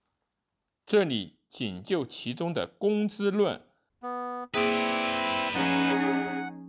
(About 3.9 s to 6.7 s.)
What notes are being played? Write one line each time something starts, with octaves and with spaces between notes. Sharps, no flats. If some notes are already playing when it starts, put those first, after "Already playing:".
B3
A#3 C4 E4 G#4 B4 D5 D#6
F3 C#4 D#4 G#4 F#5